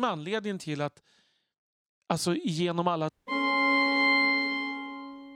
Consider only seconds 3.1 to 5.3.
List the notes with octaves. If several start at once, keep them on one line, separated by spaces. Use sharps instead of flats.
C#4 C6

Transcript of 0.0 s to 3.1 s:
är anledningen till att alltså, genom alla